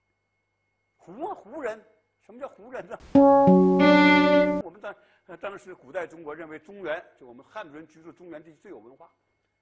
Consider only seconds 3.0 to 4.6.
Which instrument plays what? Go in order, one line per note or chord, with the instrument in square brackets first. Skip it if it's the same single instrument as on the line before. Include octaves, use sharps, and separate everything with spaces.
[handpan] C#4
F#3
[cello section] D4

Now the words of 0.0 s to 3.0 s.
胡，胡人。什么叫胡人呢？